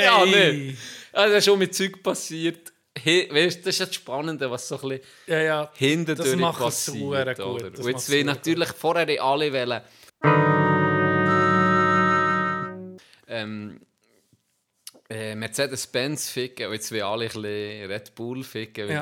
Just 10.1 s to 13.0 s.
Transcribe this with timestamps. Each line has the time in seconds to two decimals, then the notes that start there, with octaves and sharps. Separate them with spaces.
10.24 G#2 D3 D#3 F#3 D#4 B4 A#5
11.27 E6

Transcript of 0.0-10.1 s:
Ja, nicht. Also, das ist schon mit Zeug passiert. Weißt, das ist ja das Spannende, was so ein bisschen Ja, ja. hinterdurch Das macht es passiert. gut. Das Und jetzt will natürlich vorher haben alle wollen,